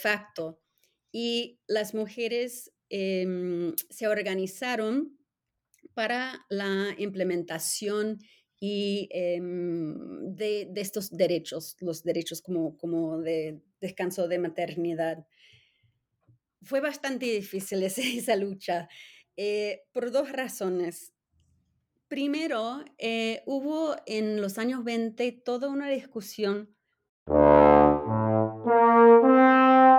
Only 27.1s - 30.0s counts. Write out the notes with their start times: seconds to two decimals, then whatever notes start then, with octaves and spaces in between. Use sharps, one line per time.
27.29 D2
28.07 A2
28.67 A#3
29.24 C4